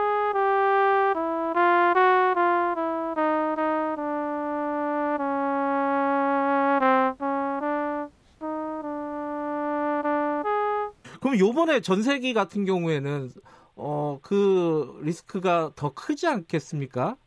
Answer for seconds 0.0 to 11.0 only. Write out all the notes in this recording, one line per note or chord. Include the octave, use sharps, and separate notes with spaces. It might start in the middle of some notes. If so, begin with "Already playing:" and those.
Already playing: G#4
G4
E4
F4
F#4
F4
E4
D#4
D#4
D4
C#4
C4
C#4
D4
D#4
D4
D4
G#4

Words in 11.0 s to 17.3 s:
그럼 요번에 전세기 같은 경우에는 어 그 리스크가 더 크지 않겠습니까?